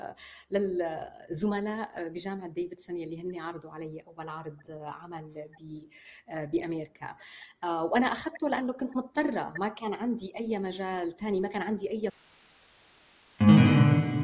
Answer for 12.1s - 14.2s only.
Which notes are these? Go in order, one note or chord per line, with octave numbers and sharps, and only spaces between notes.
G#2
D#3
B2
D3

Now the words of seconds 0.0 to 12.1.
للزملاء بجامعة ديفيدسون يلي هن عرضوا علي أول عرض عمل بأمريكا. وأنا أخذته لأنه كنت مضطرة ما كان عندي أي مجال ثاني ما كان عندي أي